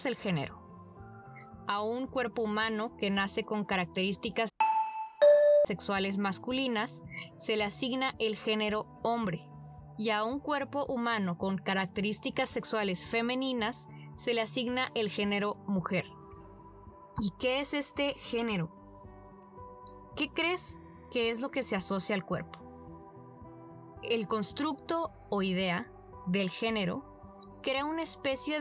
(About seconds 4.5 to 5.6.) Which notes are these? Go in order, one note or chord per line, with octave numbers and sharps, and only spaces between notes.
A5
D5